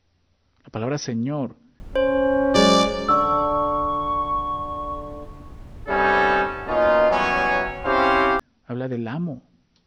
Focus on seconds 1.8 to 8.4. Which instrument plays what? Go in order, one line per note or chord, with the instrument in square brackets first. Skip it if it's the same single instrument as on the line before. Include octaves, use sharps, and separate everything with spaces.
[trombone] C#4 [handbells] C5
[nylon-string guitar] F#3 G#3 [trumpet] D5
[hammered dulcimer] D3 [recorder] C#6 [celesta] E6
[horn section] C3 G3 B3 C#4 D#4 A4
B2 A#3 C#4 D#4 F4
E3 F#3 G3 B3 C#4
C4 C#4 E4 G4 C5 F5